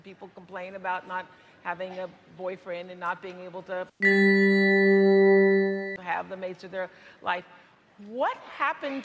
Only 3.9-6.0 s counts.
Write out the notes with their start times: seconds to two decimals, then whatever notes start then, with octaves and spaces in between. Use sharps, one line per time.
4.02 G3 A6 B6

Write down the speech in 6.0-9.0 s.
have the mates of their life. What happened